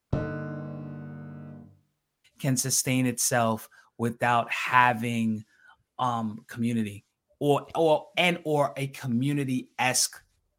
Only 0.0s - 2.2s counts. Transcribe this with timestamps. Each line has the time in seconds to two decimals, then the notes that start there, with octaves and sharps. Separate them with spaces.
0.13 G2 D3 A#3 D#4